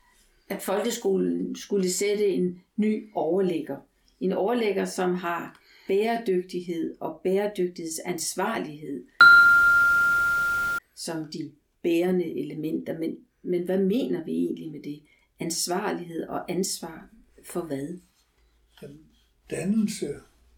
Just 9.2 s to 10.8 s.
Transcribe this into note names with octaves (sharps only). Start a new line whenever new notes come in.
F6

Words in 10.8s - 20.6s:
som de bærende elementer. Men, men hvad mener vi egentlig med det? ansvarlighed og ansvar for hvad? Dannelse